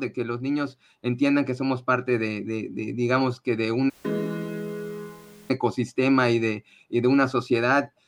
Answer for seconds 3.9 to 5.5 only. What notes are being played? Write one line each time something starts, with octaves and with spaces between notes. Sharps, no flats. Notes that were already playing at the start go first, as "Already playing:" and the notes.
E3 G#3